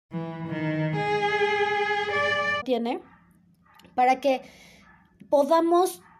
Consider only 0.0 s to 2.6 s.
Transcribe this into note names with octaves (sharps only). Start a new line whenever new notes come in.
E3
D#3
G#4
D5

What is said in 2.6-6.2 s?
tiene, para que podamos